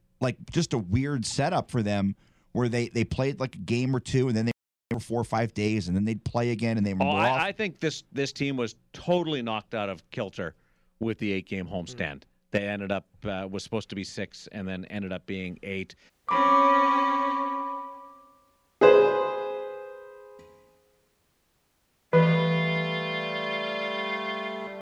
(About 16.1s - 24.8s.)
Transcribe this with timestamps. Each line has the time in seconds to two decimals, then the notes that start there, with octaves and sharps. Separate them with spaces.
16.29 C4 C#4 B5 D6
18.81 G#4 B4 C5
22.13 E3 G3 A3 F4 B4